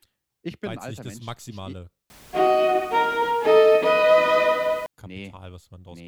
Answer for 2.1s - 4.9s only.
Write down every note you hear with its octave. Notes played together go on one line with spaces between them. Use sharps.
F#4 D#5
A#4
A4 D#5
B4 D#5